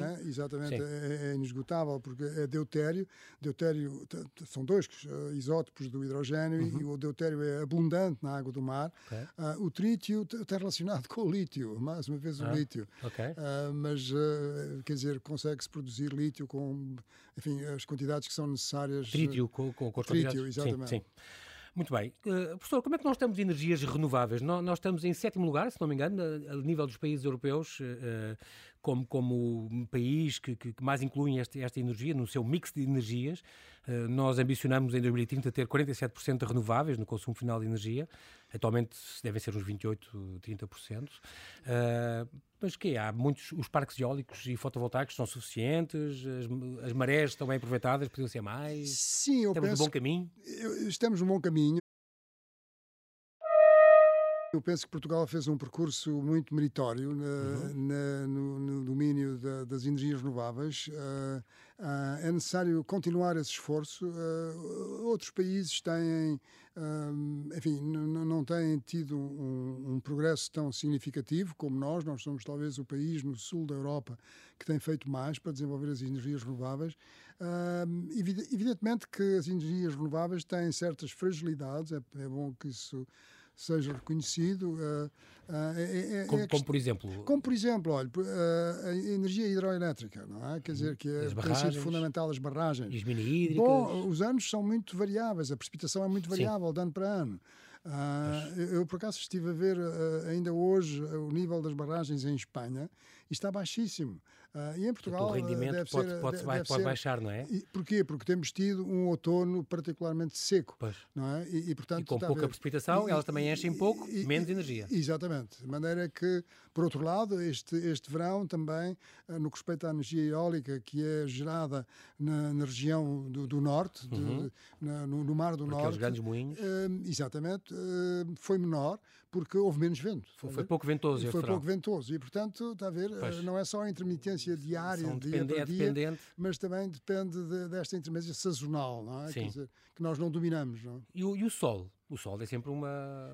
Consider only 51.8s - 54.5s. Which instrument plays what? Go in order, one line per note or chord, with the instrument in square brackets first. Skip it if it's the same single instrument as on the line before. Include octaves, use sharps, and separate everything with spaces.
[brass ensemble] D#5 E5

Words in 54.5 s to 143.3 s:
Eu penso que Portugal fez um percurso muito meritório na, uhum. na, no, no, domínio da, das energias renováveis. Uh, uh, é necessário continuar esse esforço. Uh, outros países têm, enfim, não têm tido um, um progresso tão significativo como nós. Nós somos talvez o país no sul da Europa que tem feito mais para desenvolver as energias renováveis. Uh, evidentemente que as energias renováveis têm certas fragilidades, é, é bom que isso seja reconhecido. Uh, é, é, como, como, por exemplo? Como por exemplo, olha, a energia hidroelétrica, não é? Quer dizer, que é princípio fundamental as barragens. E as mini-hídricas. Bom, os anos são muito variáveis, a precipitação é muito variável Sim. de ano para ano. Uh, eu, por acaso, estive a ver uh, ainda hoje o nível das barragens em Espanha e está baixíssimo. E em Portugal. O rendimento pode, ser, pode, pode baixar, não é? E, porquê? Porque temos tido um outono particularmente seco. Pois. Não é? E, e, portanto, e com pouca precipitação, elas também enchem pouco, menos energia. Exatamente. De maneira que, por outro lado, este, este verão também, no que respeita à energia eólica, que é gerada na, na região do, do norte, uhum. de, na, no, no, Mar do Porque Norte. Os grandes moinhos. exatamente foi menor porque houve menos vento. Foi, foi pouco ventoso. Foi pouco ventoso e, portanto, está a ver, pois. não é só a intermitência diária, São dia depende, dia, é dependente. mas também depende de, desta intermitência sazonal, não é? Dizer, que nós não dominamos. Não é? e, o, e o sol? O Sol é sempre uma.